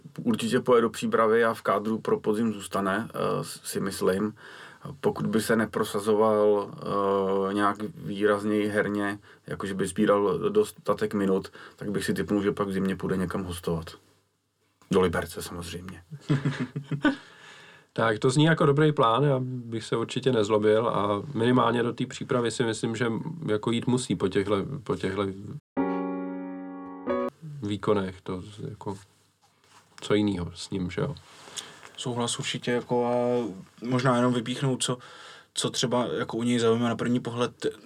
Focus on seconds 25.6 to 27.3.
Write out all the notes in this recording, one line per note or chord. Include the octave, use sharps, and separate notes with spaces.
F#3 C#4 G4 A#4
B3 F#4 C#5